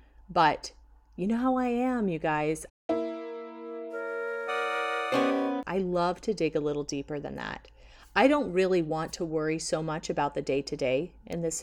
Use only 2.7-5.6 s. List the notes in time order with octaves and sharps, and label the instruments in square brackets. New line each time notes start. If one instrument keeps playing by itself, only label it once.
[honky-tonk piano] A#3 E4
[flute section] A#4 C#5
[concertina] D5 F#5 D#6
[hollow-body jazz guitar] B3 C#4 C5 [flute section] G4 D#5 C#6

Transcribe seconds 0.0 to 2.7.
But you know how I am, you guys.